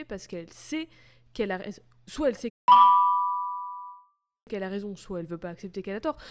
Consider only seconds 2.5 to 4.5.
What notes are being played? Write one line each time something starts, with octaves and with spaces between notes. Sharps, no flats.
B5 D6